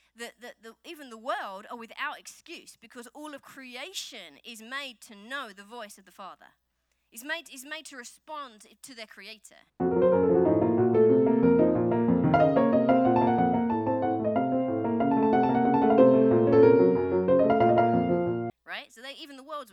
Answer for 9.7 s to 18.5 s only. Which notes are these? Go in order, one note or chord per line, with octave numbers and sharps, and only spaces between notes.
F2 F#4
A#4
F#3
C5
F#2 A#4
A4
F3
F#4
A2 D#4
A#3 F4
A#2 F#4
A3 A4
C3
A#3
F2 A#4
F3 D#4
A#2
A#3
F2
D#3
F5
C#3 D#5
A#3 C#5
C3 D#5
C4 F5
A#2 F#5
A5
A#3
F#5
F2 F#5
A#3
A2 A5
C4 A5
A2 F#5
A3 D#5
C3 F5
C4
A2
A#3
C#3 F5
A5
A3
A5
C3 F#5
A5
A#3
F#5
C#3 F#5
A5
A3 F#5
F5
C3 C5
A3
A#2
C#4
A4
C3 A#4
F#3
F#2
F#3
C#3 C5
A3 D#5
F5
A#2 F5
D#5
A#3 F5
F2
F3
A#2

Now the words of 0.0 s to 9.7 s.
that, that the, even the world are without excuse because all of creation is made to know the voice of the Father. Is made, is made to respond to their Creator,